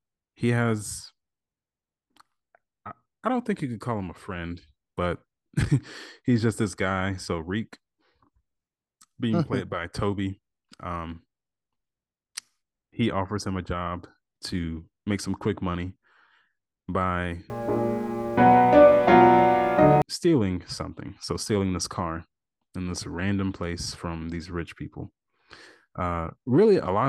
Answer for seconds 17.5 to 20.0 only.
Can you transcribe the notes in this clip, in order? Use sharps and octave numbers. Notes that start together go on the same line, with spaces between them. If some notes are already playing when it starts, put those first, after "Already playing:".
Already playing: A#2 G#3
A#2 G#3
B2 F#3 B3 B4
D4 D5
B2 F#3 F4 F5
D3 F#3 D#4 D#5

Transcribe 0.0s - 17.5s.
He has I, I don't think you could call him a friend, but he's just this guy. So Reek being played by Toby, um, he offers him a job to make some quick money by